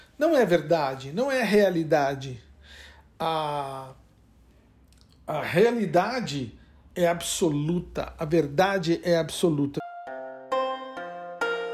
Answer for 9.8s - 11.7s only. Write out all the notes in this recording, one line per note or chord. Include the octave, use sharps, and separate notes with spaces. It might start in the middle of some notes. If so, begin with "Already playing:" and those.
Already playing: F5
C3
C4 C5
F3
F3 A#4